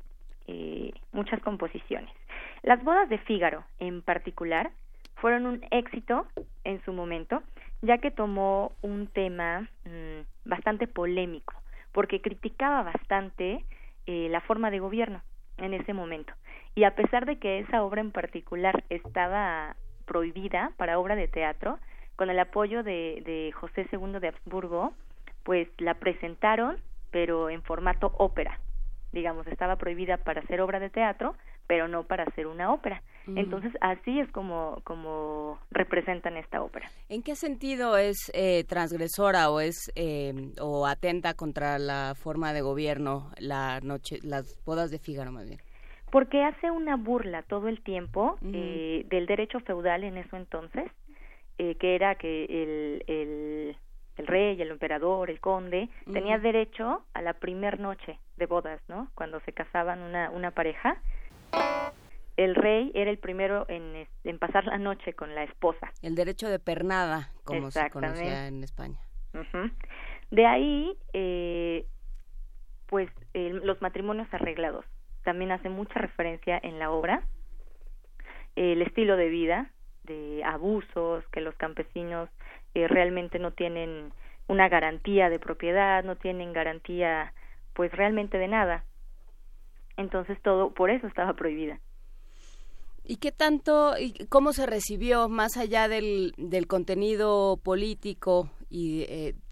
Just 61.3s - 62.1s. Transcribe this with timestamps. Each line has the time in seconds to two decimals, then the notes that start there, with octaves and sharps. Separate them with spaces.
61.53 E3
61.56 C#4
61.60 D4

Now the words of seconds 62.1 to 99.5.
el rey era el primero en, en pasar la noche con la esposa. El derecho de pernada, como se conocía en España. Uh -huh. De ahí, eh, pues, eh, los matrimonios arreglados. También hace mucha referencia en la obra. El estilo de vida, de abusos, que los campesinos eh, realmente no tienen una garantía de propiedad, no tienen garantía, pues, realmente de nada. Entonces, todo, por eso estaba prohibida. ¿Y qué tanto, y cómo se recibió más allá del, del contenido político y eh,